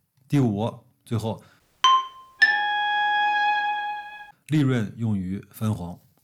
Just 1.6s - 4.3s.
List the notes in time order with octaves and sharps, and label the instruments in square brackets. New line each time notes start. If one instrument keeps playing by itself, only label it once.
[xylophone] C6
[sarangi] G#5 [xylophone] A6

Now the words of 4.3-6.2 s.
利润用于分红，